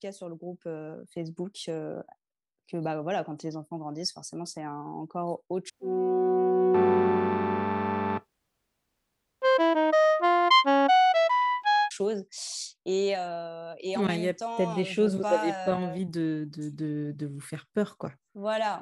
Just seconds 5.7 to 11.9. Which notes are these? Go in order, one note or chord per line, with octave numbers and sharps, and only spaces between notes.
F#3 B3 F#4
G2 A3
C5
E4
D#4
D#5
F4
C6
C#4
F#5
E5
B5
G#5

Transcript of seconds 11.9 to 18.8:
chose. Et, et en il y a peut-être des choses où vous n'avez pas envie de, de, de, vous faire peur, quoi. Voilà,